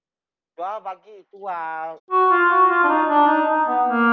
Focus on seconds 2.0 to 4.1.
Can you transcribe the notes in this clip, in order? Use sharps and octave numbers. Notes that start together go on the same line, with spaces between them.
F#4
F4
F#4
F4
D4
D#4
D4
D#4
D#4
B3
A#3